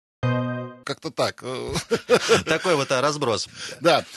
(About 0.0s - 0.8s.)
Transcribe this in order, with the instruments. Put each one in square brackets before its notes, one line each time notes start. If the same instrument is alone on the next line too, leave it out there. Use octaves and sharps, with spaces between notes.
[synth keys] B2 C5 D#5 G6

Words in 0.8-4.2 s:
как-то так. Э, Такой вот а, разброс. Да.